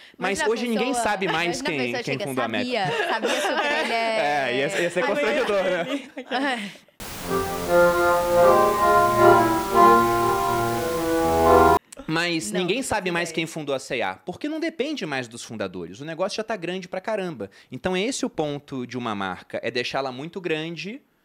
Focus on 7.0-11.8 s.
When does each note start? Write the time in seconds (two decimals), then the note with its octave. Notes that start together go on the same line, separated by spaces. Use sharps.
7.17 F2
7.30 G4
7.42 F2
7.67 F3 F4
7.92 F3 F4
8.18 A#2
8.36 F4
8.43 G#3 G4
8.68 G#3
8.81 F4
8.93 A#2
9.18 G3 F4
9.38 E4
9.44 G3
9.69 A#2
9.75 F4
9.94 A#2
10.19 G3
10.45 A#2
10.70 E3
10.94 E3
11.20 E2
11.45 G3 F4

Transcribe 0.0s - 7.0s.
Mas hoje ninguém pessoa- sabe mais quem, quem chega, fundou a MEP. Sabia, sabia super ele é... É, ia, ia ser constrangedor, né?